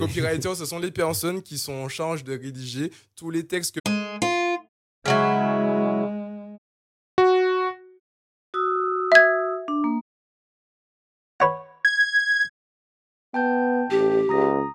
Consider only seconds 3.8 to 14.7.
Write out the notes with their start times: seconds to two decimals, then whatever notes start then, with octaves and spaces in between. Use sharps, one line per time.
3.86 G#3
4.22 F4
5.06 C#3 F#3 G#3 E4
7.18 F#4
8.54 F#4 D#6 E6
9.12 E5 G#6
9.68 D4
9.84 A#3
11.40 B4 C#5 F#5
11.85 G#6
13.34 B3 G5 A5 G6
13.91 A1 G4
14.29 C#2 A#5 D#6 A#6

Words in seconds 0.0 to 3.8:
copywriter, ce sont les personnes qui sont en charge de rédiger tous les textes que